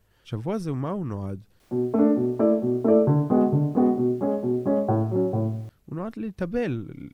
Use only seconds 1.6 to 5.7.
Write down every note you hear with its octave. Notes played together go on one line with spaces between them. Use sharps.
B2
A3 D4
B2
A3 E4 A4 D5
B2
A3 E4 A4 D5
D3
G#3 B3 F#4
D3
G#3 B3 F#4
B2
G#3 C#4 G#4
B2
G#3 C#4 G#4
A2
F#3 C#4
A2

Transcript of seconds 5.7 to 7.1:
הוא נועד להתאבל.